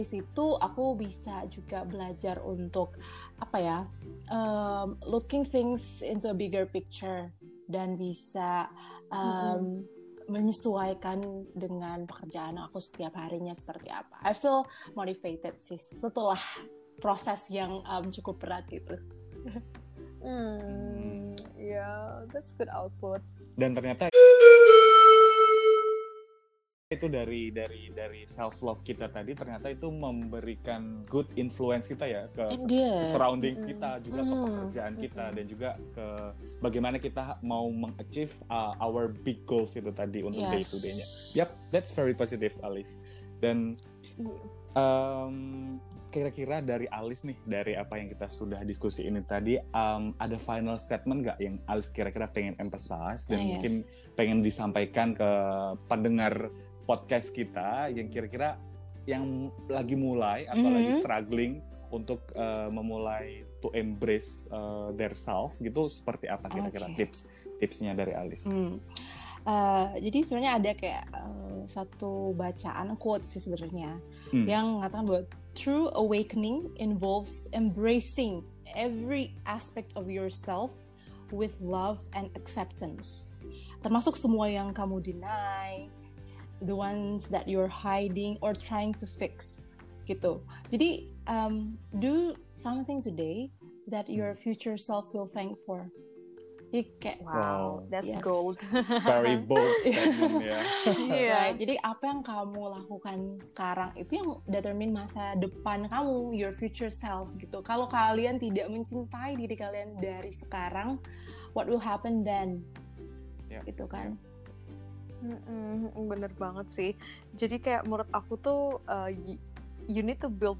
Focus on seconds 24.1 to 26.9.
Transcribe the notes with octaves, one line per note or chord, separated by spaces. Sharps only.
B4
A#4
A4